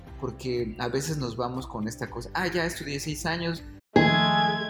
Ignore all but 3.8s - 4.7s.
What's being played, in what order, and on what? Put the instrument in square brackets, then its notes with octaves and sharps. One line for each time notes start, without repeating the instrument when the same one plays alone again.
[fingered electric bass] D#2 D#3 F3 [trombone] G#3 [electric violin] A3 G#6 [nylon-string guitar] G#4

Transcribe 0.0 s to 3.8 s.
porque a veces nos vamos con esta cosa, ah, ya estudié seis años,